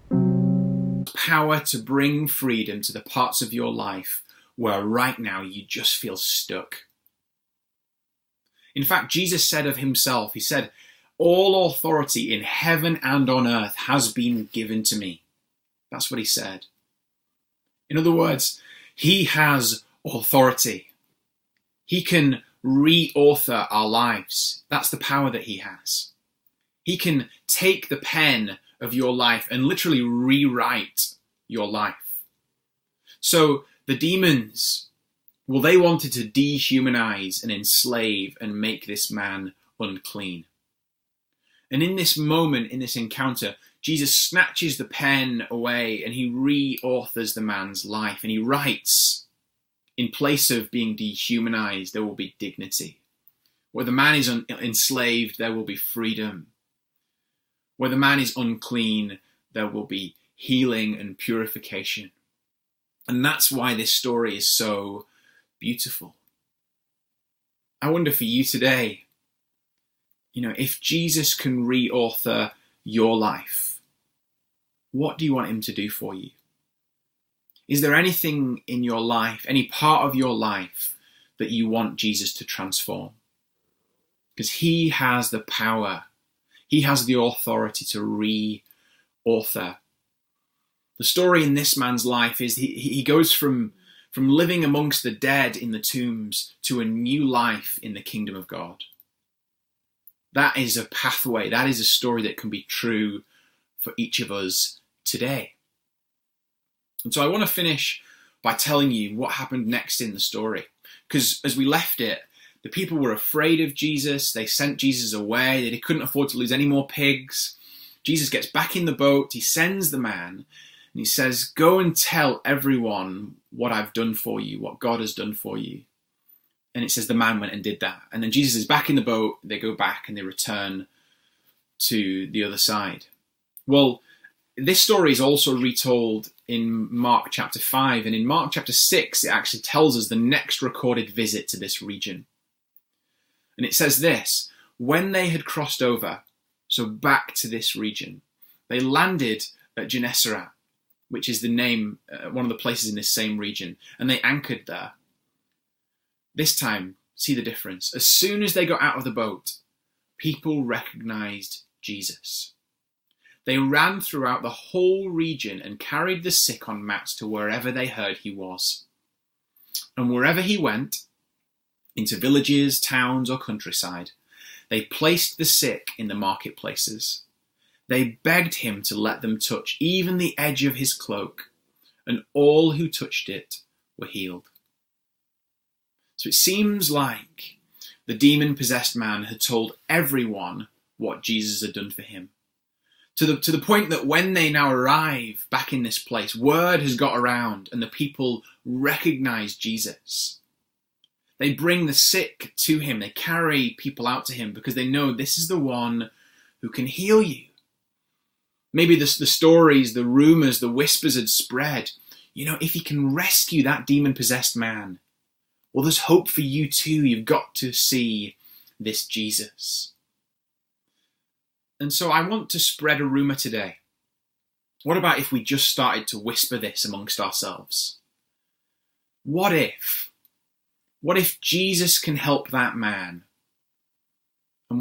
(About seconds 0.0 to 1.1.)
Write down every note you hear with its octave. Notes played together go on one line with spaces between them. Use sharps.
C3 F#3 C4